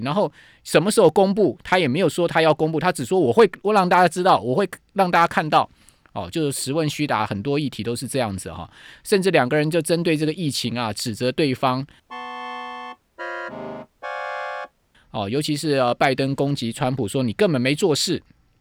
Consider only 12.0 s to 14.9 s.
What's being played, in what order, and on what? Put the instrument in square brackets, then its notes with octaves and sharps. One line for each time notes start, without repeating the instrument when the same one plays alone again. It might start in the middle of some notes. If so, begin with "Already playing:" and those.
[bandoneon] B3 A5 C6 C#6
F4 C5 C#5 D#5 B5 F6
D#2 C3 G#3
C5 D5 F5 F#5 G#5 C#6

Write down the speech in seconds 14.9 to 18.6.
哦，尤其是呃拜登攻击川普说：“你根本没做事。”